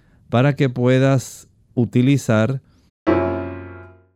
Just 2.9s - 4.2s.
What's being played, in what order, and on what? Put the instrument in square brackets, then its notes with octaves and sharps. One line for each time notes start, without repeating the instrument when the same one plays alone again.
[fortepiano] F#2 C3 F3 A#3 C#4 E4